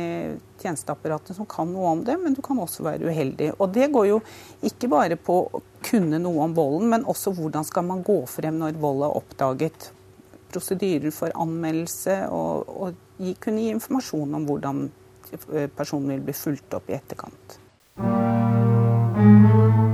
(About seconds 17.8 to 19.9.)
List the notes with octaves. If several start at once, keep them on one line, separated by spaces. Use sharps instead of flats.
A#2 G3
A2 G#3
A3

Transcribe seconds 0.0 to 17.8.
i tjenesteapparatet som kan noe om det, men du kan også være uheldig. Og Det går jo ikke bare på å kunne noe om volden, men også hvordan skal man gå frem når vold er oppdaget. Prosedyrer for anmeldelse, og, og gi, kunne gi informasjon om hvordan personen vil bli fulgt opp i etterkant.